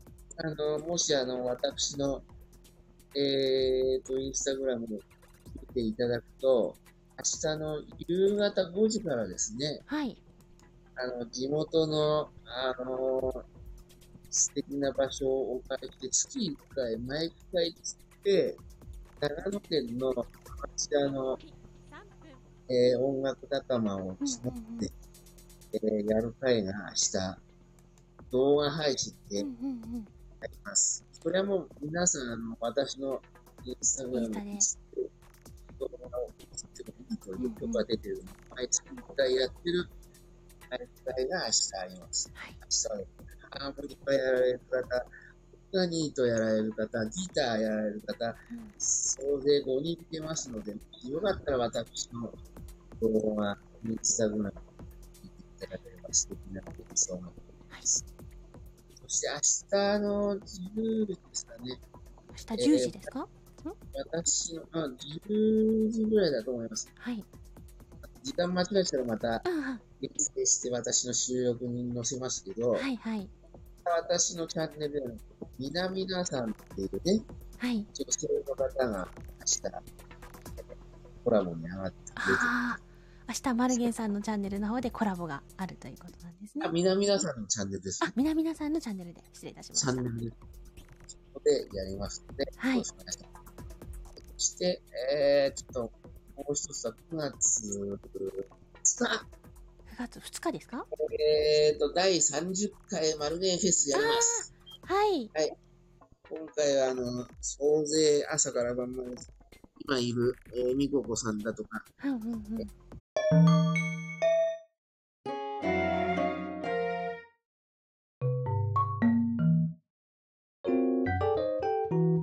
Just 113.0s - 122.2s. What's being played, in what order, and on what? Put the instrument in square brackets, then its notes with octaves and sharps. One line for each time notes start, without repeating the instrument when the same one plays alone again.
[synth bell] D#5
E3
D6
C#7
E5
[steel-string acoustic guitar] C#4 G#4
[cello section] F2 F#3 F5 [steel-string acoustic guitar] D4 E4 F#4
[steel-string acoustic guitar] C#4 D#4 D#5
[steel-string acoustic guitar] F3 F5 [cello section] A#4
[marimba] C3
G#2
C#6
A#3
E3
[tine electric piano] C4 F4 F#4 A#4 C#5
F#2 F#5 G6 B6
G#4 A4 D5 G5 G#5 D6
D#4 C5 C#5 D#5
G4 A4 G5
E3 F#4 A#5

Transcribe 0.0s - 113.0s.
あの、もしあの、私の、えーと、インスタグラムを見ていただくと、明日の夕方5時からですね、はい。あの、地元の、あの、素敵な場所をお借りして、月1回、毎回つって、長野県の、こ ちらの、3分 えー音楽仲間をうん募うんって、えーやる会が明日、動画配信でうん。うん、うん、うん。あります。これはもう皆さん、あの、私のインスタグラムに 動画を見てもいいという許可が出てるので、毎月1回やってる 大会が明日あります。はい。明日はね、ハーモニカやられる方、ガニートやられる方、ギターやられる方、うん総勢5人出ますので、よかったら私の 動画、インスタグラム見ていただければ素敵なエピソードがあります。そして明 日の10時ですかね。明日10時ですか、私の、あ、10時ぐらいだと思います。はい。時間間違えたらまたうん、うん。訂正して私の収録に載せますけど、はい、はい。私のチャンネルでの、みなみなさんっていうね、はい。女性の方が明日、コラボに上がってくれてああ。明日、マルゲンさんのチャンネルの方でコラボがあるということなんですねあ、。みなみなさんのチャンネルです。あ、みなみなさんのチャンネルで失礼いたしました。チャンネルで、そこでやりますので、はい。そして、えー、ちょっと、もう一つは9月2 9 月2日ですか？日、えーと、第30回マルゲンフェスやります。はい。今回は、あの、総勢朝から晩まで、今いる、えー、みここさんだとかうんうんうん。